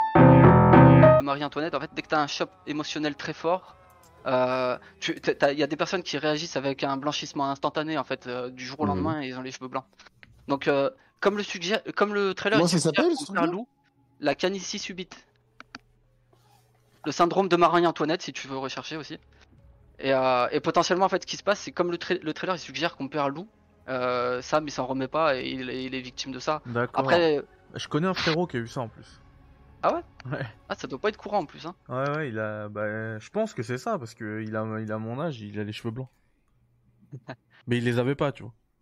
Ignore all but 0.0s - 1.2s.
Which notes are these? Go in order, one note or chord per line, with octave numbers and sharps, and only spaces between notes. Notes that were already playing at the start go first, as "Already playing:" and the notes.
Already playing: A5
E2 C3
E1
E2 C3
D#5